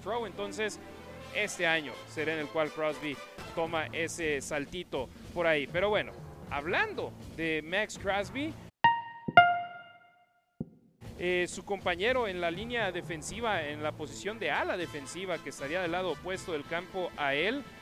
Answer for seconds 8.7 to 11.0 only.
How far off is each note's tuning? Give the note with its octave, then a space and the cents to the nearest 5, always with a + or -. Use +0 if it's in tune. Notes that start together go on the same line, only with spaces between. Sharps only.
A#5 +0
F5 +10